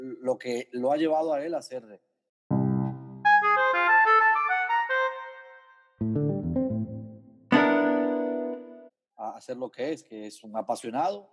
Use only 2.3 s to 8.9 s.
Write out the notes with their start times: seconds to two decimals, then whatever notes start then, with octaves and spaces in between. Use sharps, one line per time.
2.51 C2
3.25 G#5
3.43 G#4
3.57 C5
3.74 F4
3.88 A5
4.06 A4
4.21 A5
4.36 D6
4.49 F#5
4.69 A#5
4.90 C5
6.01 A2
6.16 D3
6.29 G3
6.43 E2
6.56 C4
6.70 A2
7.52 B3 D4 E4 A#4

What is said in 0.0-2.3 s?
lo que lo ha llevado a él a hacer